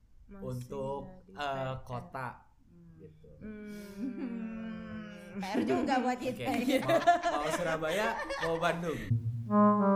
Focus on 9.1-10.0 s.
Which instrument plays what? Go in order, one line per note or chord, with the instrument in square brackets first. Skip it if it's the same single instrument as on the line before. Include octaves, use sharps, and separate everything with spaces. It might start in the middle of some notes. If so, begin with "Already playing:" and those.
Already playing: [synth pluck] A#2
[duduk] G#3
G3